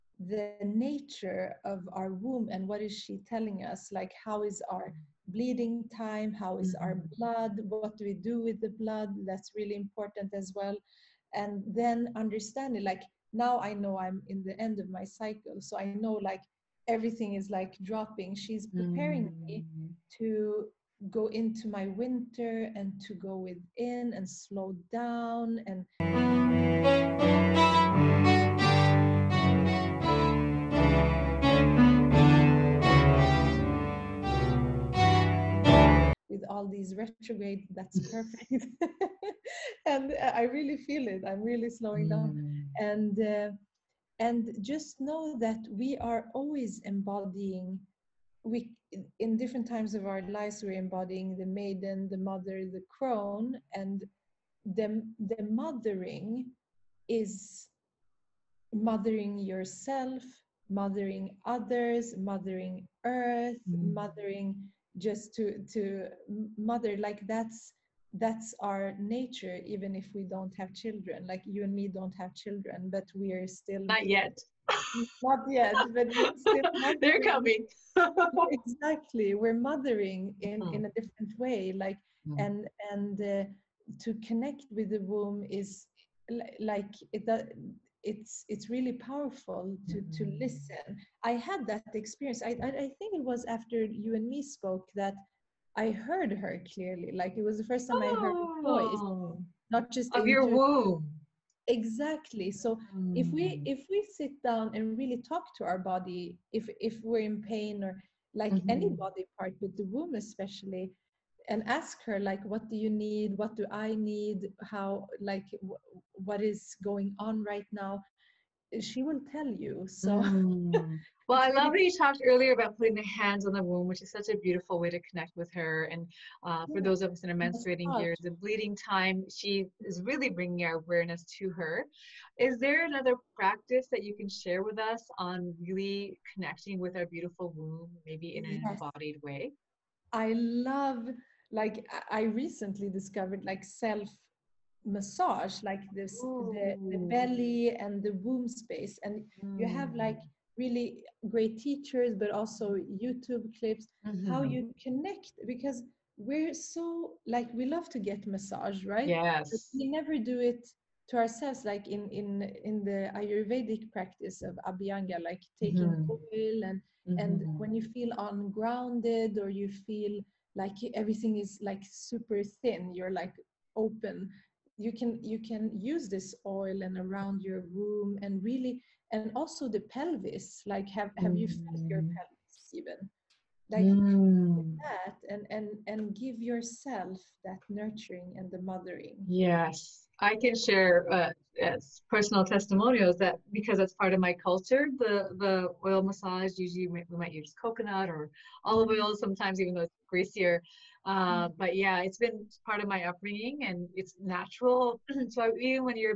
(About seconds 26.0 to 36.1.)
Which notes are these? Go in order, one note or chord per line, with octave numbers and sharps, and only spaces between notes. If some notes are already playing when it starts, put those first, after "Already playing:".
Already playing: F#2 E3
B3
F#2 E3
C#4
F#2 E3 D4
E4
G2 D3
F#4
G2 D3 G4
F#2 C#3 E3 F#4
F#4
D2 D3 E4
C#2 C#3 E3 D4
D2 D3 C#4
B3
E2 D3 D4
D2 C#3 E3 F#4
G4
G2 D3
C#2 B2 G4
G2 E3 F#4
D2 C#3 E3 D4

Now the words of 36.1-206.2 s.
with all these retrograde that's perfect and uh, i really feel it i'm really slowing down Mm. and uh, and just know that we are always embodying we in different times of our lives we're embodying the maiden the mother the crone and the the mothering is mothering yourself mothering others mothering earth Mm. mothering just to to mother like that's that's our nature even if we don't have children like you and me don't have children but we are still Not yet. not yet but we're still They're coming. exactly we're mothering in Hmm. in a different way like Mm. and and uh, to connect with the womb is like it it's it's really powerful to to Mhm. listen i had that experience I, I i think it was after you and me spoke that i heard her clearly like it was the first time i heard her voice Oh, not just of your womb. exactly so if we Mm. if we sit down and really talk to our body if if we're in pain or like any Mhm. body part but the womb especially and ask her like what do you need what do i need how like wh- what is going on right now she will tell you so Mm. Well, I love really- that you talked earlier about putting the hands on the womb, which is such a beautiful way to connect with her. And uh, for those of us in our menstruating years, the bleeding time, she is really bringing our awareness to her. Is there another practice that you can share with us on really connecting with our beautiful womb, maybe in an Yes. embodied way? I love like I- I recently discovered like self massage like this the, the belly and the womb space and you have like really great teachers but also youtube clips how Mhm. you connect because we're so like we love to get massage right but Yes. we never do it to ourselves like in in in the ayurvedic practice of abhyanga like taking Mhm. oil and and Mhm. when you feel ungrounded or you feel like everything is like super thin you're like open you can you can use this oil and around your womb and really and also the pelvis like have have you felt your Mm. pelvis even like mm. that and and and give yourself that nurturing and the mothering yes i can share uh, as personal testimonials that because it's part of my culture the the oil massage usually we might use coconut or olive oil sometimes even though it's greasier uh, mm. but yeah it's been part of my upbringing and it's natural so even when you're